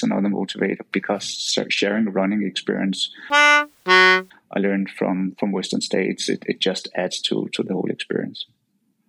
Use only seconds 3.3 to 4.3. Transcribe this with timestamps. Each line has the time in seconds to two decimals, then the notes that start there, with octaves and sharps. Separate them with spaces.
3.31 D4
3.88 F#3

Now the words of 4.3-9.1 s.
I learned from from Western states, it, it just adds to to the whole experience.